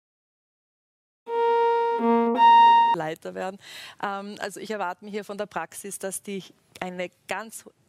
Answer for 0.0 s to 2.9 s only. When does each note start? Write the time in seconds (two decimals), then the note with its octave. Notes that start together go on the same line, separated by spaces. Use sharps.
1.30 A#4
2.01 A#3
2.37 A#5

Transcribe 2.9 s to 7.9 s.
Leiter werden? Ähm, also ich erwarte mir hier von der Praxis, dass die eine ganz